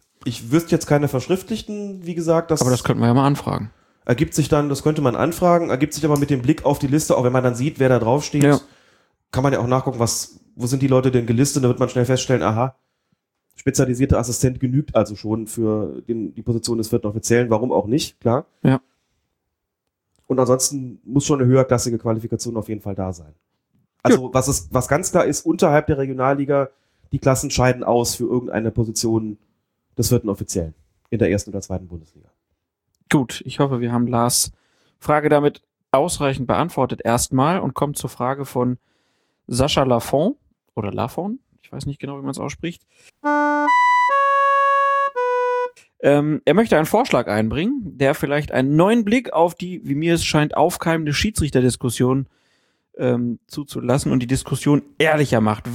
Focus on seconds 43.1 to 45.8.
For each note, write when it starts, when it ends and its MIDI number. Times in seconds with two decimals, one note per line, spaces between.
43.25 43.66 62
43.67 44.09 83
44.10 45.07 73
45.16 45.65 71